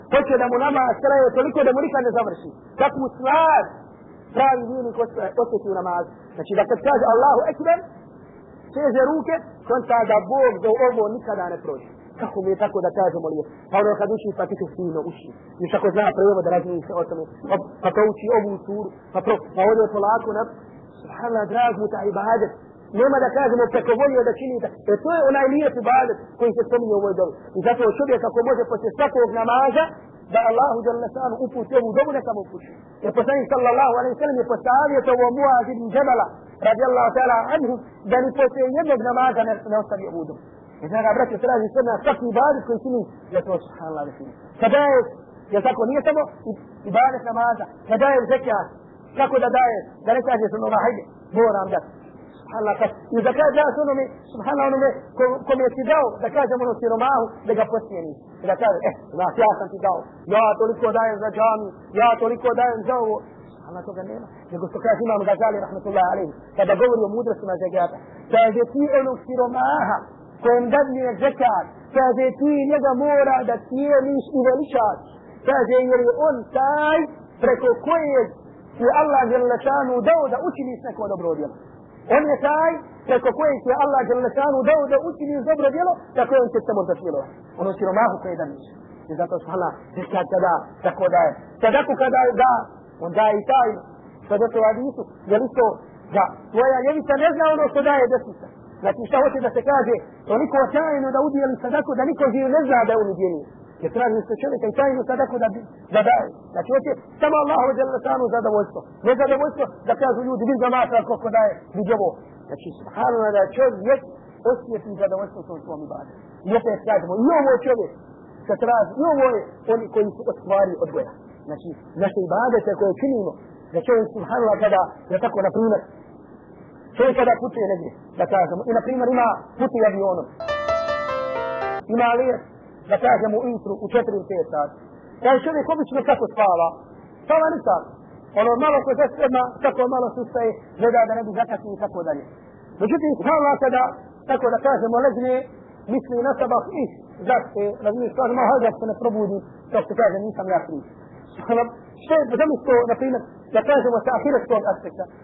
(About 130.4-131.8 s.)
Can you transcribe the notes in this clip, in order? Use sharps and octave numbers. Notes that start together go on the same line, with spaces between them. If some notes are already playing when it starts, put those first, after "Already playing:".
Already playing: F1 F2 E5
D5
E5
D5
C5
A#4
G4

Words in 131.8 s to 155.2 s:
ima lijet, da kažemo ujutru u 4 ili 5 sati. Taj čovjek obično kako spava, spava nikak. Ono malo ko se sprema, tako malo sustaje, gleda da ne bi zakasnije i tako dalje. Međutim, hvala kada, tako da kažemo, legne, misli na sabah i zaspe, razumiješ, kaže, ma hajde se ne probudi, to što kaže, nisam ja kriv. Što je, zamisto, na primjer, da kažemo sa ahiretskog aspekta,